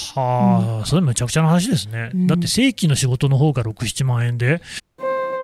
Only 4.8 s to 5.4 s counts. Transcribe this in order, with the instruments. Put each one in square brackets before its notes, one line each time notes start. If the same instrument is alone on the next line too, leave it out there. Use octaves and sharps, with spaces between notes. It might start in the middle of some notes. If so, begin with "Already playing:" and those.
[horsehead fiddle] C5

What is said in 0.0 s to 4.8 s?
はあ、うん、それめちゃくちゃな話ですね、うん、だって正規の仕事の方が67万円で